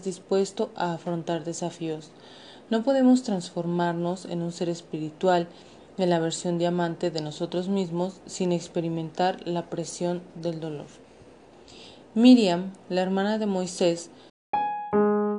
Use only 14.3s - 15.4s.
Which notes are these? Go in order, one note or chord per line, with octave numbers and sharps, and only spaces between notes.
G#5
G#3